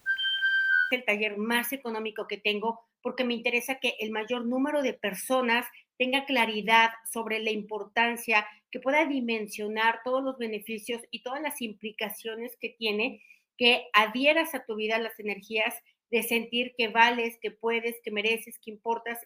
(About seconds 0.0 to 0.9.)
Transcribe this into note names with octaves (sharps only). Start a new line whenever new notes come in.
G6
G7
G6
F#6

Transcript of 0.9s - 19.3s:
el taller más económico que tengo porque me interesa que el mayor número de personas tenga claridad sobre la importancia, que pueda dimensionar todos los beneficios y todas las implicaciones que tiene que adhieras a tu vida las energías de sentir que vales, que puedes, que mereces, que importas